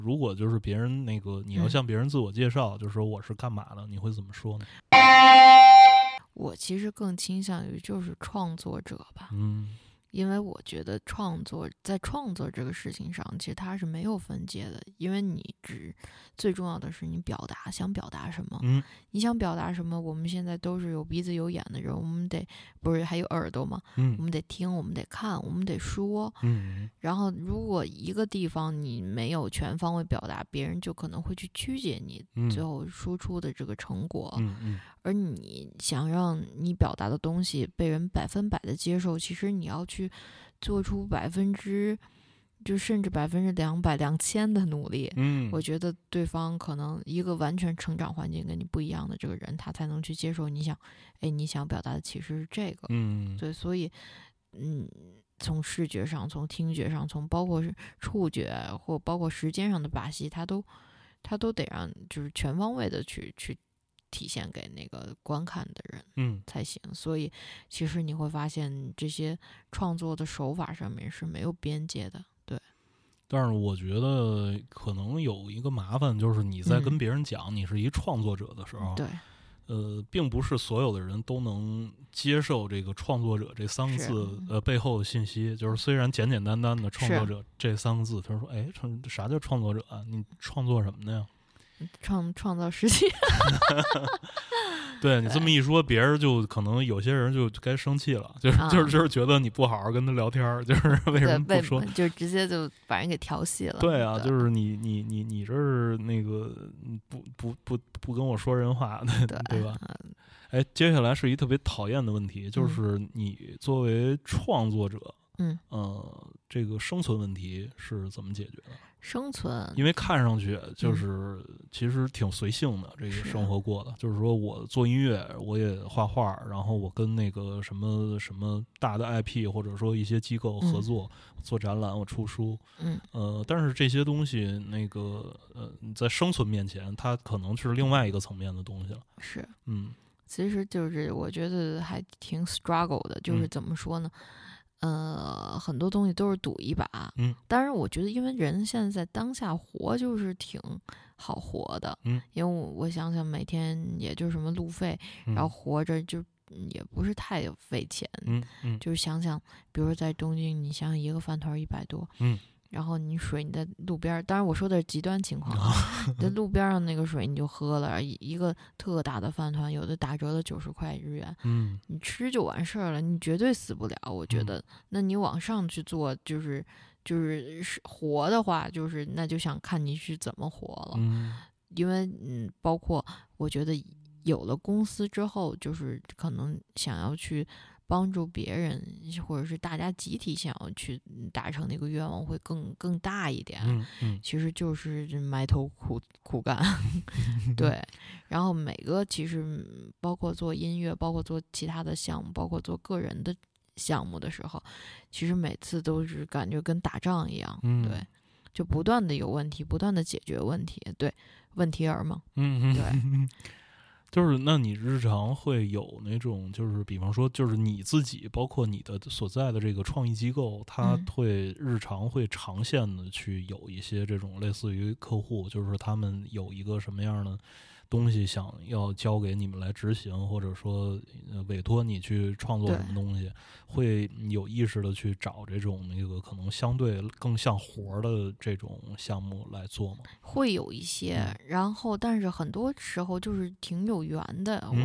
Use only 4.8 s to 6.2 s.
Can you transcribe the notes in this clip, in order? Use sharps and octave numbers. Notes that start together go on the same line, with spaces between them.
G5 C6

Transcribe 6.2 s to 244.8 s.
我其实更倾向于就是创作者吧，嗯因为我觉得创作在创作这个事情上，其实它是没有分界的，因为你只最重要的是你表达想表达什么，嗯你想表达什么？我们现在都是有鼻子有眼的人，我们得不是还有耳朵吗？我嗯们得听，我们得看，我们得说。嗯然后，如果一个地方你没有全方位表达，别人就可能会去曲解你嗯，最后输出的这个成果。嗯嗯而你想让你表达的东西被人百分百的接受，其实你要去做出百分之，就甚至百分之两百、两千的努力。嗯，我觉得对方可能一个完全成长环境跟你不一样的这个人，他才能去接受你想，哎，你想表达的其实是这个。嗯对，所以，嗯，从视觉上、从听觉上、从包括是触觉或包括时间上的把戏，他都他都得让就是全方位的去去体现给那个观看的人嗯才行。所以，其实你会发现这些创作的手法上面是没有边界的。对，但是我觉得可能有一个麻烦，就是你在嗯跟别人讲你是一创作者的时候，对，呃，并不是所有的人都能接受这个创作者这三个字呃背后的信息。就是虽然简简单单的创作者这三个字，他说：“哎，创啥叫创作者啊？你创作什么的呀创创造世界。”对你这么一说，别人就可能有些人就该生气了，就是、啊就是就是觉得你不好好跟他聊天儿，就是 为什么不说？就直接就把人给调戏了。对啊，就是你你你你这是那个嗯不不不不跟我说人话，对吧？嗯哎，接下来是一特别讨厌的问题，就是你作为创作者，嗯，呃，这个生存问题是怎么解决的？生存，因为看上去就是 其实挺随性的，这个生活过的，就是说我做音乐，我也画画，然后我跟那个什么什么大的 IP 或者说一些机构合作、做展览，我出书，嗯呃，但是这些东西那个呃，在生存面前，它可能是另外一个层面的东西了，是。嗯 其实就是我觉得还挺 struggle 的，就是嗯怎么说呢？呃，很多东西都是赌一把。嗯，当然，我觉得因为人现在在当下活就是挺好活的。嗯，因为我我想想，每天也就什么路费，嗯然后活着就嗯也不是太费钱。嗯嗯就是想想，比如说在东京，你想想一个饭团一百多，嗯，然后你水你在路边儿，当然我说的是极端情况在路边上那个水你就喝了，一一个特大的饭团，有的打折的九十块日元，嗯。你吃就完事儿了，你绝对死不了。我觉得，那你往上去做，就是就是是活的话，就是那就想看你是怎么活了，嗯。因为嗯，包括我觉得有了公司之后，就是可能想要去帮助别人，或者是大家集体想要去达成那个愿望会更更大一点。嗯嗯其实就是埋头苦苦干，对。然后每个其实嗯包括做音乐，包括做其他的项目，包括做个人的项目的时候，其实每次都是感觉跟打仗一样，嗯对，就不断的有问题，不断的解决问题，对，问题儿嘛，嗯嗯，对。就是，那你日常会有那种，就是比方说，就是你自己，包括你的所在的这个创意机构，它嗯。会日常会长线的去有一些这种类似于客户，就是他们有一个什么样的东西想要交给你们来执行，或者说呃委托你去创作什么东西，会有意识的去找这种那个可能相对更像活儿的这种项目来做吗？会有一些，嗯。然后但是很多时候就是挺有缘的，嗯。